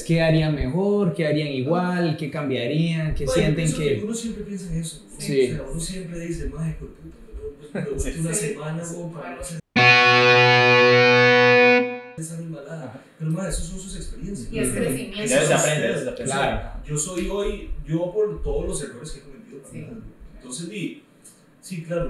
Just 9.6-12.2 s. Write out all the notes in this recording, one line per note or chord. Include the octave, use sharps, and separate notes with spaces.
B3 F#4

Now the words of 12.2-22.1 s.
esa animalada. Pero, madre, esas son sus experiencias. Y es crecimiento. Ya se Eso es aprende, usted. ya se aprende. Claro. Yo soy hoy, yo por todos los errores que he cometido. Sí. Entonces, di, sí, claro,